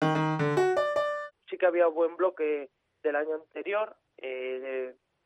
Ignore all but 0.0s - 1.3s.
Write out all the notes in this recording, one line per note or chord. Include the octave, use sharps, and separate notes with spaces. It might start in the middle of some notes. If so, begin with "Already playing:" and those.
D#3
D#3
D3
F#4
D5
D5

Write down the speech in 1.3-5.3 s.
sí que había buen bloque del año anterior, eh,